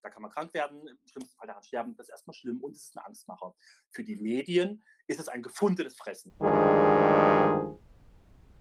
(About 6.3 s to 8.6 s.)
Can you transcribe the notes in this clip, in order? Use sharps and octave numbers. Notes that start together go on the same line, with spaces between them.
D2 G2 D#3 F3 G#3 G#4